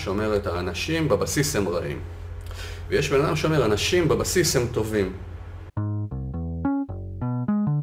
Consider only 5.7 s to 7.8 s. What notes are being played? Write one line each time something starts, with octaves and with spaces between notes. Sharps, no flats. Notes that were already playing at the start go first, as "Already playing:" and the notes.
G#2
C2
E2
C#4
F#1
B2
G#3
D3